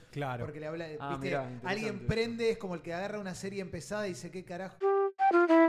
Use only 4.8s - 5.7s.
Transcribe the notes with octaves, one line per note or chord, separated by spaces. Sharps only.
G4
G5
F4
E4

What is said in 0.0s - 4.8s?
Claro. Porque le habla, Ah, viste, mirá, alguien eso. prende, es como el que agarra una serie empezada y dice, ¿qué carajo?